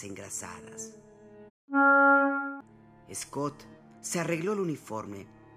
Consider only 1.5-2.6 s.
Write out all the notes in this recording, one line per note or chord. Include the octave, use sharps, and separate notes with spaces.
C#4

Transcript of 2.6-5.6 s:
Scott se arregló el uniforme,